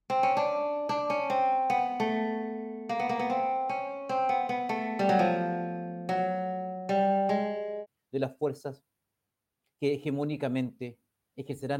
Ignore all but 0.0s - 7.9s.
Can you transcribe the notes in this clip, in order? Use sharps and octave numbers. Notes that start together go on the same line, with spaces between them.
C4
C#4
D4
D4
C#4
C4
B3
A3
A#3
B3
A#3
B3
C4
C#4
C4
B3
B3
A3
G3
F#3
F3
F#3
G3
G#3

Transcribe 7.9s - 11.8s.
de las fuerzas que hegemónicamente ejercerán